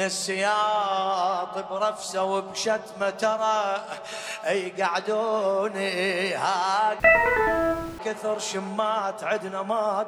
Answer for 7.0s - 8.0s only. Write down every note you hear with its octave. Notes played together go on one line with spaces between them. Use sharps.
E5
A#4
B4
A4
E4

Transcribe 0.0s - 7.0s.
السياط برفسة وبشتمة ترى يقعدوني ها